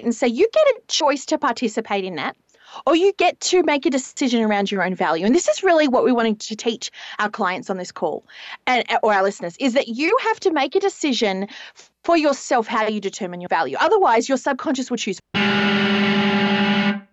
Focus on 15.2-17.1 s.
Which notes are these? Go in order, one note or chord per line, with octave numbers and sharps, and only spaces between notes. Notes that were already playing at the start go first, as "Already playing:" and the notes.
G3 G#3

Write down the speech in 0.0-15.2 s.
and say, you get a choice to participate in that or you get to make a decision around your own value. And this is really what we wanted to teach our clients on this call and or our listeners is that you have to make a decision for yourself how you determine your value. Otherwise, your subconscious will choose